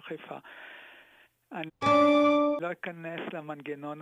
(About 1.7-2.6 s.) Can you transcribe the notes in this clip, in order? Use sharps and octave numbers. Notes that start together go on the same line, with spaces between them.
C#4 D4 D6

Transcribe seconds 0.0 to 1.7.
חיפה. אני